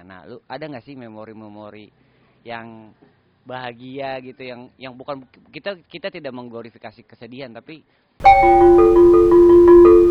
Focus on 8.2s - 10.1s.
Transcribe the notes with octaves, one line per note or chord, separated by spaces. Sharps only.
C#5 G5
F4
F4
A4
F4
A4
F4
F4
F4
A4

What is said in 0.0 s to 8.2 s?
Nah lu ada nggak sih memori-memori yang bahagia gitu yang yang bukan kita kita tidak mengglorifikasi kesedihan tapi